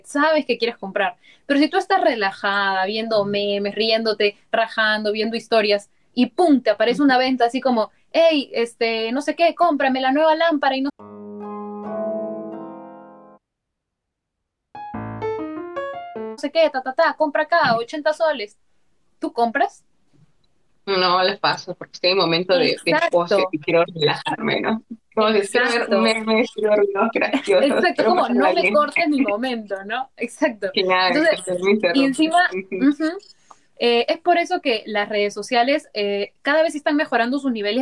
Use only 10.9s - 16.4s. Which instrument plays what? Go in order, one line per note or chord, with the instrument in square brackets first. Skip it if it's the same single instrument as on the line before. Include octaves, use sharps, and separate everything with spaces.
[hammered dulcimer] G#2
G#4 G#5 C6
A2 E3 G#3 F#4
C4 F5 A#5
[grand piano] G#5
A1
A4
D#4
F4
C#5
F5
A3